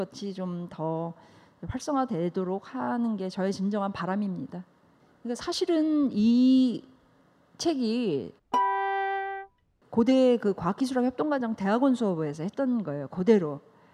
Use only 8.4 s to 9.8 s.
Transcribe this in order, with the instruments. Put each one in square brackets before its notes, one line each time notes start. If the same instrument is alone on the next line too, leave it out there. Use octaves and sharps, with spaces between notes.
[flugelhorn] G4 [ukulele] B5